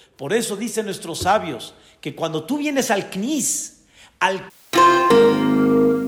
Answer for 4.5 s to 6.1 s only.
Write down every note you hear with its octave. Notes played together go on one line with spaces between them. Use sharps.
C3 F4 C5
G#1 A#3 A#4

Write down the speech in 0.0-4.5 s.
Por eso dicen nuestros sabios que cuando tú vienes al CNIS, al